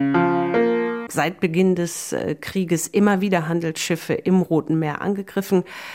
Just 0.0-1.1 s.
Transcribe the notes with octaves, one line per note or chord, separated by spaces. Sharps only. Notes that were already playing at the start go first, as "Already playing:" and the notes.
Already playing: C#3
F3
A#3